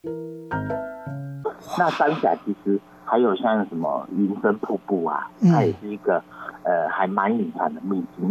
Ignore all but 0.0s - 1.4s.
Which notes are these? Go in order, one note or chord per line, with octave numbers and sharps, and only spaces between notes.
E3 A#4
G#1 A#5 F6 G6
B4 E5 A5
C#3